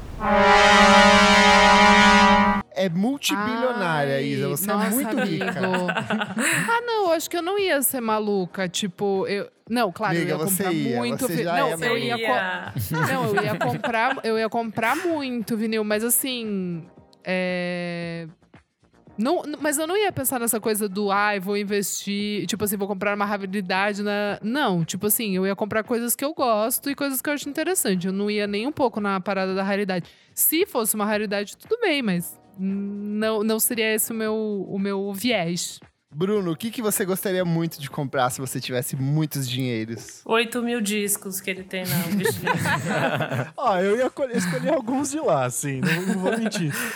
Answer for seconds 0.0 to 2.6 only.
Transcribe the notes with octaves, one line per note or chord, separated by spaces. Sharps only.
G3 G#3